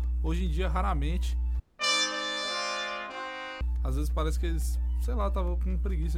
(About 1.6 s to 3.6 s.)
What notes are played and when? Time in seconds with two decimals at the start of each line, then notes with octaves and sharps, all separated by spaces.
1.80 G#3 C4 D#4 D5
2.12 D5
2.44 G#3 C4 F4
3.08 C4 D#4 F#4